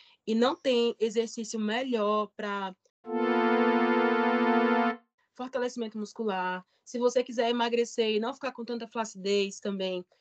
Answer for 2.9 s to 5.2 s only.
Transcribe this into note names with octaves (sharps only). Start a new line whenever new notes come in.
A#3 B3 F4 A4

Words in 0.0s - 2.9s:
e não tem exercício melhor para